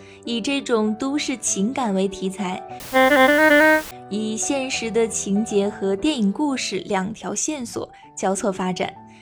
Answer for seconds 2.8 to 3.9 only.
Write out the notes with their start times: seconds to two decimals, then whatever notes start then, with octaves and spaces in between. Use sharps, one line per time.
2.94 C4
3.10 D4
3.16 C4
3.28 D4
3.38 D#4
3.50 D4
3.60 D#4